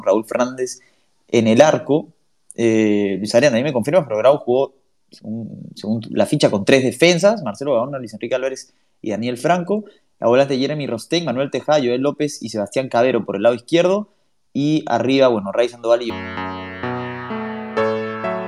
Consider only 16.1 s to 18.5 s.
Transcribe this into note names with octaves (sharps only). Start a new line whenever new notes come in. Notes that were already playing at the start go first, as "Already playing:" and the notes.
Already playing: F#2 A3
F#2
B2
A3
A2 A4 C#5
F#3 E5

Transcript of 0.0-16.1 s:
Raúl Fernández en el arco, eh, Luis Ariana, a mí me confirma, pero Grau jugó según, la ficha con tres defensas, Marcelo Gaona, Luis Enrique Álvarez y Daniel Franco, la volante Jeremy Rosten, Manuel Tejada, Joel López y Sebastián Cabero por el lado izquierdo, y arriba, bueno, Ray Sandoval y